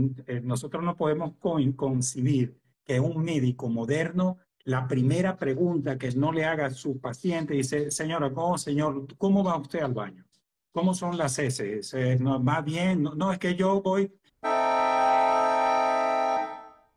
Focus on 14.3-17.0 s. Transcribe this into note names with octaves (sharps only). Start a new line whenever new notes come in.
C4 D#4 A4 E5 G5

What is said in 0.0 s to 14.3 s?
eh, nosotros no podemos concebir que un médico moderno la primera pregunta que no le haga a su paciente dice, señora, ¿cómo, señor, ¿cómo va usted al baño? ¿Cómo son las heces? Eh, no, ¿Va bien? No, es que yo voy,